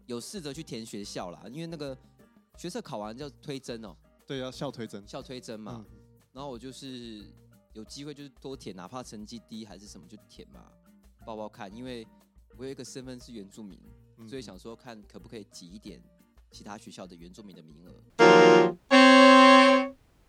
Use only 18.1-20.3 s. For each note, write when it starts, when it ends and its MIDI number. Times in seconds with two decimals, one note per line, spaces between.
18.20 18.66 51
18.20 18.66 53
18.20 18.66 54
18.20 18.66 58
18.20 18.66 65
18.20 18.66 67
18.92 19.85 60
18.92 19.85 73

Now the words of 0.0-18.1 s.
有试着去填学校啦，因为那个学测考完就推甄哦。对，要校推甄，校推甄嘛。然后我就是有机会就是多填，哪怕成绩低还是什么就填嘛，报报看。因为我有一个身份是原住民，所以想说看可不可以挤一点其他学校的原住民的名额。